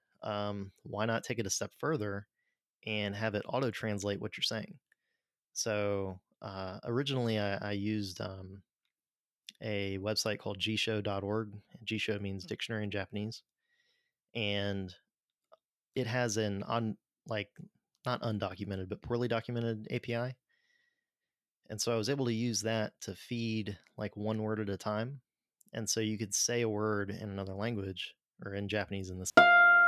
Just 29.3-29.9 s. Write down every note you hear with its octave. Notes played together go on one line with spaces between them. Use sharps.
F5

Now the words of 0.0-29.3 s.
um, why not take it a step further and have it auto translate what you're saying? So uh, originally, I, I used um, a website called jisho.org. Jisho means hmm. dictionary in Japanese, and it has an on like not undocumented but poorly documented API. And so I was able to use that to feed like one word at a time. And so you could say a word in another language or in Japanese in this